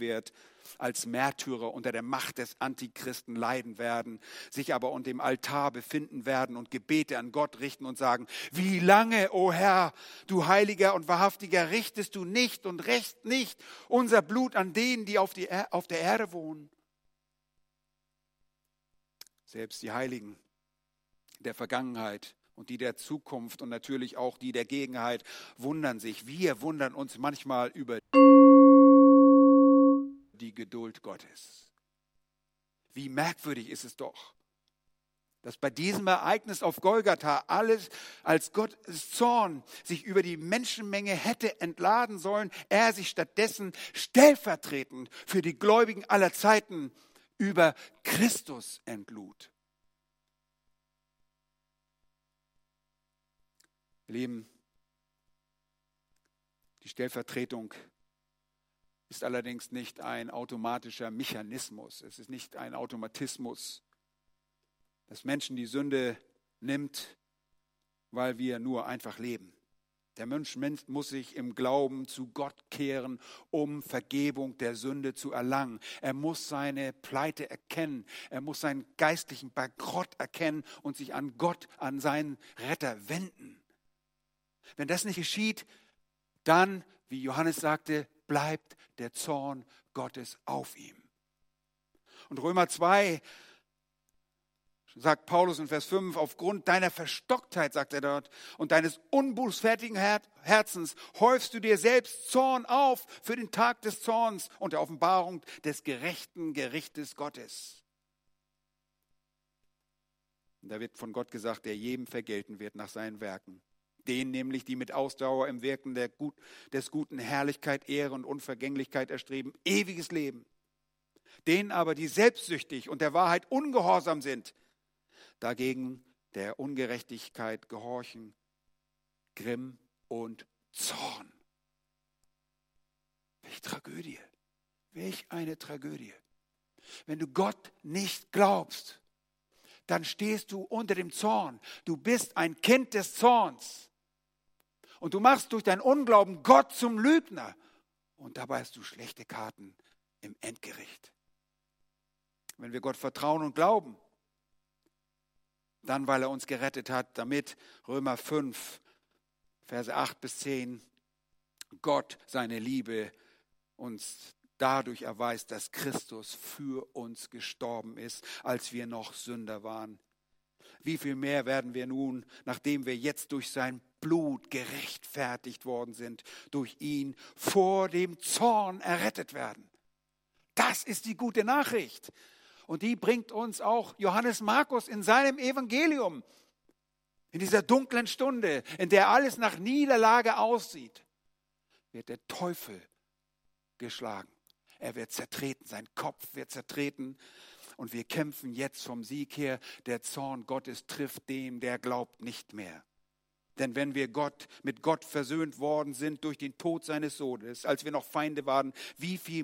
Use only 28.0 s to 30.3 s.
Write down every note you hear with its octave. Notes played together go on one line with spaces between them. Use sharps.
C#4 C5 C#6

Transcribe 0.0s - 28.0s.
wird, als Märtyrer unter der Macht des Antichristen leiden werden, sich aber unter dem Altar befinden werden und Gebete an Gott richten und sagen, wie lange, o oh Herr, du heiliger und wahrhaftiger, richtest du nicht und rächst nicht unser Blut an denen, die auf, die, auf der Erde wohnen? Selbst die Heiligen der Vergangenheit und die der Zukunft und natürlich auch die der Gegenheit wundern sich. Wir wundern uns manchmal über